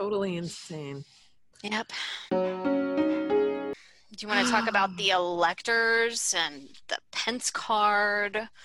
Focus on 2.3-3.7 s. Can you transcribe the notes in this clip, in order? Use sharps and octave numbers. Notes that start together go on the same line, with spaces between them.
F#3
C#4
D#4
G#4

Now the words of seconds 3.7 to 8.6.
Do you want to talk about the ah. electors and the Pence card?